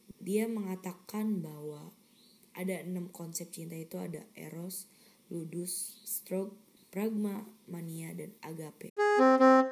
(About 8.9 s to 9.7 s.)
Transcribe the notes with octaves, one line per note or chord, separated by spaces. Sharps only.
G#4
C4
C4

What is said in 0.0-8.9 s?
Dia mengatakan bahwa ada enam konsep cinta itu ada eros, ludus, stroke, pragma, mania, dan agape.